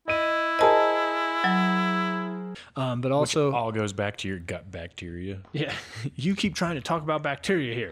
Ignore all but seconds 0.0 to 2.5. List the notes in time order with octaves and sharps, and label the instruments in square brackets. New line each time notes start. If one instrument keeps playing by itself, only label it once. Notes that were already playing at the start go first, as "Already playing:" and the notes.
[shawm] E4 [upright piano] D#5 D#7
[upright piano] G#4 A#4 C5 [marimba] D#5 A5
[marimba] F#3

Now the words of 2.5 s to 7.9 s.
Um, but also, All goes back to your gut bacteria. yeah, you keep trying to talk about bacteria here.